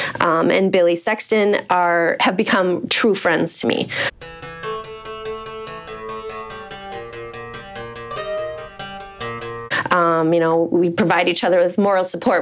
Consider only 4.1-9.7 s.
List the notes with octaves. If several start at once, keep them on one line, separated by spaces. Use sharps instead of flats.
E3
E3
A3
A3
A3
A3
A3
E3
A2
A3
A2
G3
G3
A#2
A#2
A#2
G3
A#2
A#2
D5
G3 D#5
A#2
G3
G3
G3
A#2
A#2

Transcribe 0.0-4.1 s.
um, and Billy Sexton, are have become true friends to me.